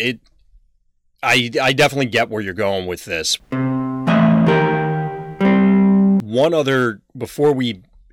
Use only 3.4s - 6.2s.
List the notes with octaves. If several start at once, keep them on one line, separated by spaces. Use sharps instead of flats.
C3
F2 E3 A3 D#5 E5
D#3 G4 A#4
G3 C4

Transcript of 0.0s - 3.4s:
It I I definitely get where you're going with this.